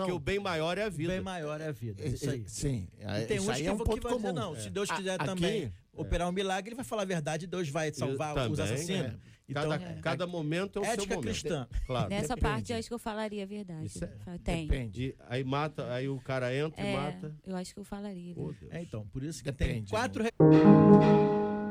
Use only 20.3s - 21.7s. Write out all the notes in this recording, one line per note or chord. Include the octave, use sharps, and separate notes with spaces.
D#3
G#3
G#3